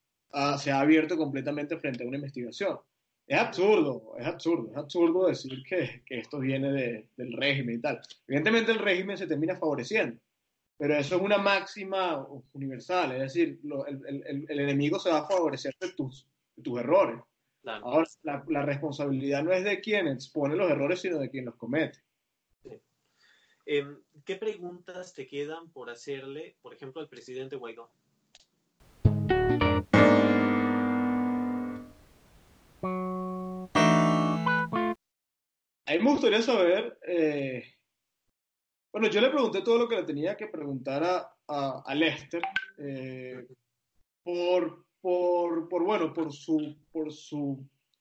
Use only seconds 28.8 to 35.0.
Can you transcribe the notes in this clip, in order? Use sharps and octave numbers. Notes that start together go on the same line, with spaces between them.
G#2 D3 G#3
D1 F#4
A#2 D4
F2 G#2 D4 A#4 D5
G#2 A#3 B3 D4
F#3
E3 A3 D4 D#4 F#4
B4
A3 F4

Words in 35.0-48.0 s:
A mí me gustaría saber, eh, bueno, yo le pregunté todo lo que le tenía que preguntar a, a, a Lester eh, por, por, por, bueno, por su, por su